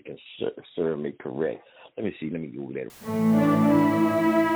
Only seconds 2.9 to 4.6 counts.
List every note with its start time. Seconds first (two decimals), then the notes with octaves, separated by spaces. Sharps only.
3.03 A2 E3 A3
3.37 D4
3.70 E4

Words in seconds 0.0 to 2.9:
can serve me correct. Let me see. Let me Google that.